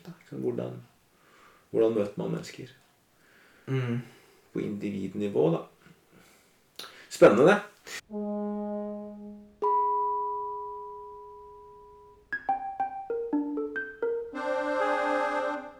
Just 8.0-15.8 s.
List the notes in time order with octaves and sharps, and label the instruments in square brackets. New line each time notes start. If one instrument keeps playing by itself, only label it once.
[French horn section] G#3
[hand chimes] G#4 B5
[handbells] G#6
G5
G5
A#4
D4
A4
G6
A#4
[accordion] C4 D4 C5
[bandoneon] G#4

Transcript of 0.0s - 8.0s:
Da. Hvordan, hvordan møter man mennesker? Mm. På individnivå, da. Spennende.